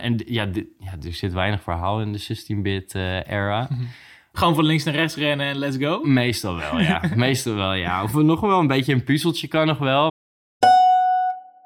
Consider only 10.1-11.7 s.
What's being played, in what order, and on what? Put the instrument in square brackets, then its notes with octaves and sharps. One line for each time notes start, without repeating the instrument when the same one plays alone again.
[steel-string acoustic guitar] F#5